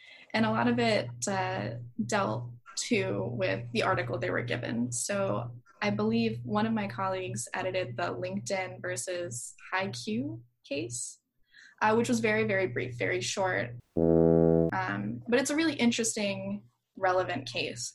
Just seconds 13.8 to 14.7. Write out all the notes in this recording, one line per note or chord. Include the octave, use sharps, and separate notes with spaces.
E2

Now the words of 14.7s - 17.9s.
Um, but it's a really interesting, relevant case